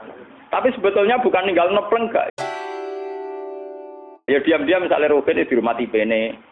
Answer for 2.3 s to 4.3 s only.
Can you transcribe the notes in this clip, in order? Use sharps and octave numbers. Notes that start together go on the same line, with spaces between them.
D4 E4 F#4 G4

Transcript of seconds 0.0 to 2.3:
Tapi sebetulnya bukan ninggal nepleng gak.